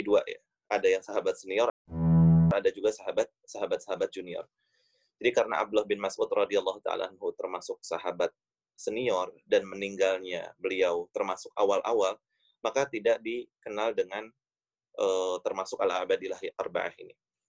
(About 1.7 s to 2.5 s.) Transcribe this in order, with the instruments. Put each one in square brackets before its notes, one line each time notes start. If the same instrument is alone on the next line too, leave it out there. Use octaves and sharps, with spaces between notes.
[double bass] E2 E3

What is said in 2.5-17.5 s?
ada juga sahabat sahabat-sahabat junior. Jadi karena Abdullah bin Mas'ud radhiyallahu taala termasuk sahabat senior dan meninggalnya beliau termasuk awal-awal, maka tidak dikenal dengan eh, termasuk al-abadilah arba'ah ini.